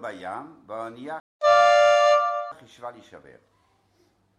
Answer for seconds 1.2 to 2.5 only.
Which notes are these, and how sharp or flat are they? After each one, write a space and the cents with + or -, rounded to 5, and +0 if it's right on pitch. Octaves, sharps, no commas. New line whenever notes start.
D5 +0 F5 +0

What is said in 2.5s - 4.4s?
חישבה להישבר.